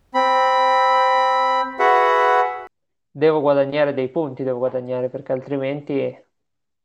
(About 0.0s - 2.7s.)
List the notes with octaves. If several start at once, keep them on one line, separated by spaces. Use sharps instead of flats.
C4 B5
F#4 G#4 B4 E5 F#5